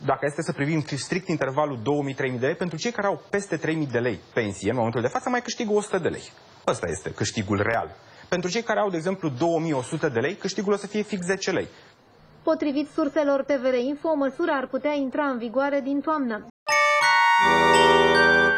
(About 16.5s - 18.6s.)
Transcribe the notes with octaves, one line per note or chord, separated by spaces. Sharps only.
D5 A5 A#6 C#7
A#5 C#6 F#6 B6
E2 G3 D6
A5 F7 G7
G6